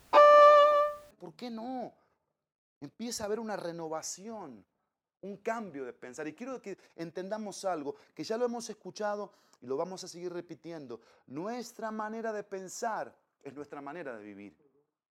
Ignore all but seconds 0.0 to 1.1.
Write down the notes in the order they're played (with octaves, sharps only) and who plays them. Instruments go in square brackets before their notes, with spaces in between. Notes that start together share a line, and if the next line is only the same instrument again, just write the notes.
[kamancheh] D5